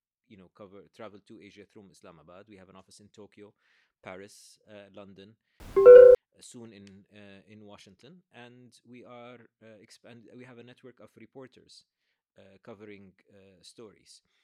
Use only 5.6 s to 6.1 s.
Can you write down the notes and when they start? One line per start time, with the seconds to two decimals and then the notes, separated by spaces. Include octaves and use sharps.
5.76 G4
5.86 B4
5.95 C5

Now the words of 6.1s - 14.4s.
soon in uh, in Washington, and we are uh, expand. We have a network of reporters uh, covering uh, stories.